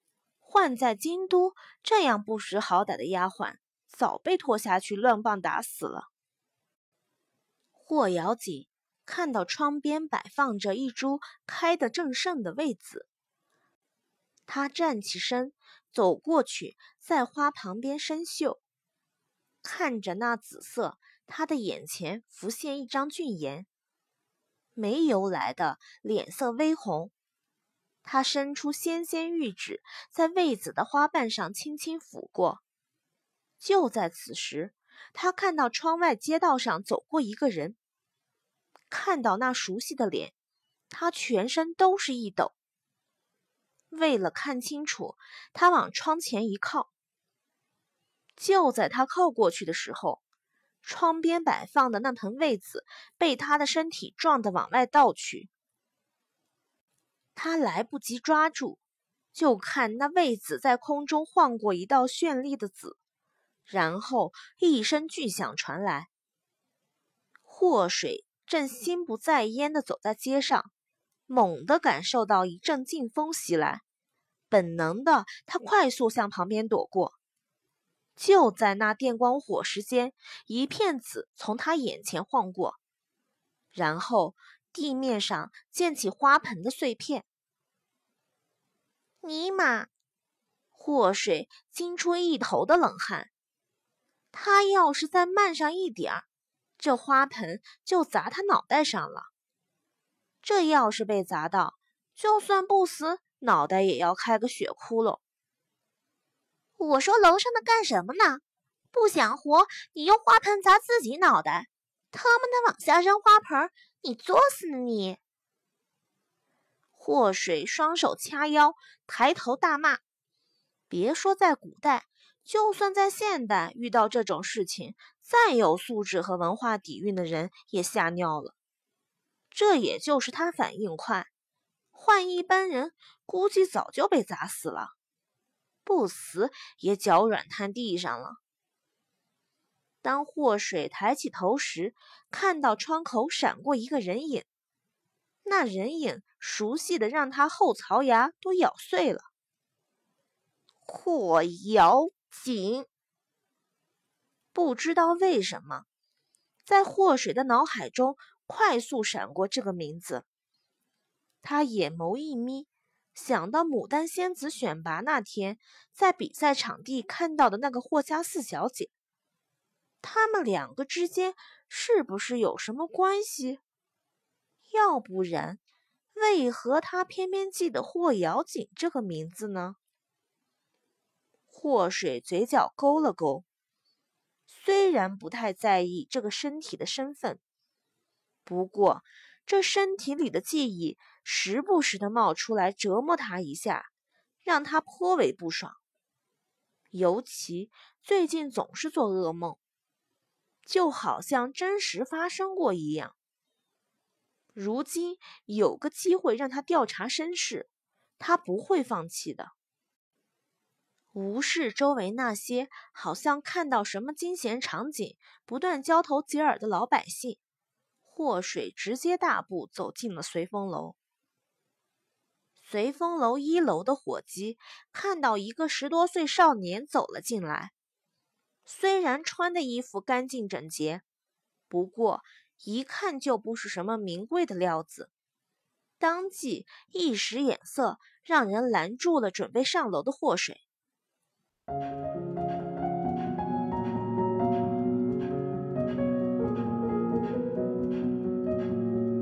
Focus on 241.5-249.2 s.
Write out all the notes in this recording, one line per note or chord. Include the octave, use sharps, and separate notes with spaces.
C#3 F5
C#3
D#5
F3
C#3 F5
C#3 F5
F5
F3 F#5
B2 F#5
B2
G#5
F#3
A#2 A#5
A#2 A#5
F#3 A#5
B2 F5
B2
F#3
C#3
C#3
F#3
B2 D#5
B2 C#5
F#3
A#4
A#2 G#4
A#2 G#4
A#4
F3 G#4
B2 A#4
B2 B4
F#3 D#5
B2
B2
F#3
A#2 D#5
A#2
F#3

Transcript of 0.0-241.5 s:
换在京都，这样不识好歹的丫鬟早被拖下去乱棒打死了。霍瑶锦。看到窗边摆放着一株开得正盛的魏子，他站起身走过去，在花旁边生锈。看着那紫色，他的眼前浮现一张俊颜，没由来的脸色微红。他伸出纤纤玉指，在魏子的花瓣上轻轻抚过。就在此时，他看到窗外街道上走过一个人。看到那熟悉的脸，他全身都是一抖。为了看清楚，他往窗前一靠。就在他靠过去的时候，窗边摆放的那盆位子被他的身体撞得往外倒去。他来不及抓住，就看那位子在空中晃过一道绚丽的紫，然后一声巨响传来，祸水。正心不在焉地走在街上，猛地感受到一阵劲风袭来，本能的他快速向旁边躲过。就在那电光火石间，一片紫从他眼前晃过，然后地面上溅起花盆的碎片。尼玛！祸水惊出一头的冷汗。他要是再慢上一点儿。这花盆就砸他脑袋上了。这要是被砸到，就算不死，脑袋也要开个血窟窿。我说楼上的干什么呢？不想活，你用花盆砸自己脑袋，他妈的往下扔花盆，你作死呢你！祸水双手掐腰，抬头大骂。别说在古代。就算在现代遇到这种事情，再有素质和文化底蕴的人也吓尿了。这也就是他反应快，换一般人估计早就被砸死了，不死也脚软瘫地上了。当祸水抬起头时，看到窗口闪过一个人影，那人影熟悉的让他后槽牙都咬碎了。霍瑶。锦不知道为什么，在祸水的脑海中快速闪过这个名字。他眼眸一眯，想到牡丹仙子选拔那天在比赛场地看到的那个霍家四小姐，他们两个之间是不是有什么关系？要不然，为何他偏偏记得霍瑶锦这个名字呢？祸水嘴角勾了勾，虽然不太在意这个身体的身份，不过这身体里的记忆时不时的冒出来折磨他一下，让他颇为不爽。尤其最近总是做噩梦，就好像真实发生过一样。如今有个机会让他调查身世，他不会放弃的。无视周围那些好像看到什么惊险场景，不断交头接耳的老百姓，祸水直接大步走进了随风楼。随风楼一楼的伙计看到一个十多岁少年走了进来，虽然穿的衣服干净整洁，不过一看就不是什么名贵的料子，当即一使眼色，让人拦住了准备上楼的祸水。